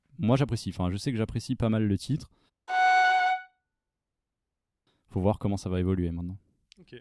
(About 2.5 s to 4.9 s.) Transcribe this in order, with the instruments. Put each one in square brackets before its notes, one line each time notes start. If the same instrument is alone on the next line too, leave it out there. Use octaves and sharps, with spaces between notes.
[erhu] F#5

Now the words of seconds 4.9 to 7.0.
Faut voir comment ça va évoluer maintenant. Ok.